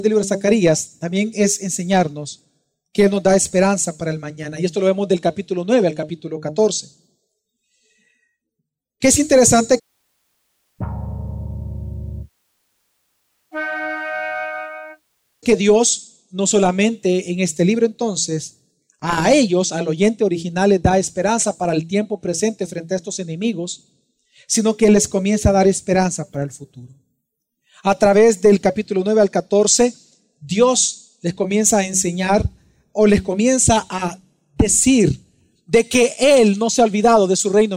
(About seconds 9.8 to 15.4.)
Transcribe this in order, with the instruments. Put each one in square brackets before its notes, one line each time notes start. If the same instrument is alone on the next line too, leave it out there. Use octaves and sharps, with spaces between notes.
[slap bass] D2 G#2 B2 F#3
[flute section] D#4 F#5